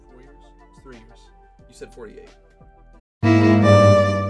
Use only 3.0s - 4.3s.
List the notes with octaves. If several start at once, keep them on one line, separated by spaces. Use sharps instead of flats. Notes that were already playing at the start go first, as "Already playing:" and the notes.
G#2 A#3 E4
G2 D5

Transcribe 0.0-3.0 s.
Four years? It's three years. You said 48.